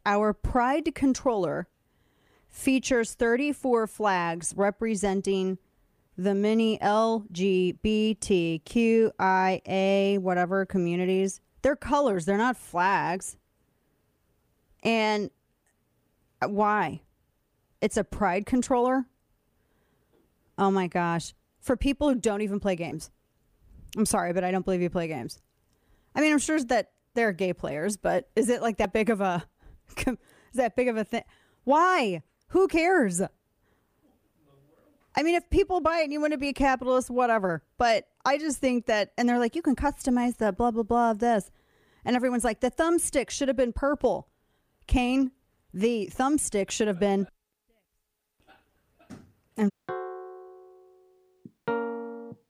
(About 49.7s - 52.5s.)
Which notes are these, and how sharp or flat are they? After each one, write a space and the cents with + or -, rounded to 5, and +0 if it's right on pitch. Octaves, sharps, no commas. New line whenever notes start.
F#4 +0 A4 +0 C5 +0
A#3 +0 C#4 +35 A#4 +0